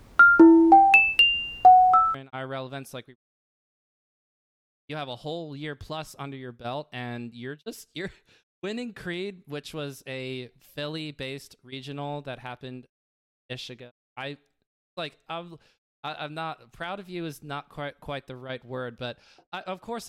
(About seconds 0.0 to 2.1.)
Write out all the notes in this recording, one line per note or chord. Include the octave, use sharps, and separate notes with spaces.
F6
E4
G5
E7
F7
F#5
E6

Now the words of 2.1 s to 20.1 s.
in IRL events like we you have a whole year plus under your belt and you're just you're winning Creed, which was a Philly based regional that happened ish ago. I like I'm I, am not proud of you is not quite quite the right word, but I, of course